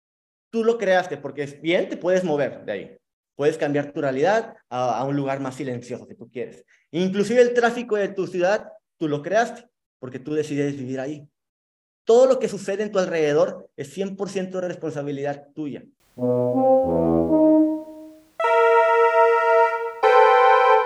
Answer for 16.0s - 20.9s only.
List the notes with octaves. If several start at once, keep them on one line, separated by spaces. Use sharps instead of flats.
B2
C4
E2
D#4
A#4 E5
A4 B4 C5 G5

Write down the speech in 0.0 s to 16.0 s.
Tú lo creaste porque es bien, te puedes mover de ahí. Puedes cambiar tu realidad a, un lugar más silencioso si tú quieres. Inclusive el tráfico de tu ciudad, tú lo creaste porque tú decides vivir ahí. Todo lo que sucede en tu alrededor es 100% responsabilidad tuya.